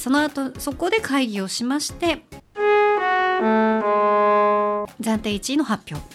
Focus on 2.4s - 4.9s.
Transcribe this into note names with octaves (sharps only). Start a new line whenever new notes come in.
G#4
F#4
A3
G#3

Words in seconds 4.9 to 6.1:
暫定1位の発表。